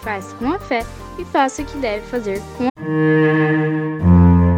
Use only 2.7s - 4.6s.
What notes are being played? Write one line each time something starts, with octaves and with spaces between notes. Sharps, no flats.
D#3
F2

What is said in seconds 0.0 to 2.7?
faz com a fé e faça o que deve fazer com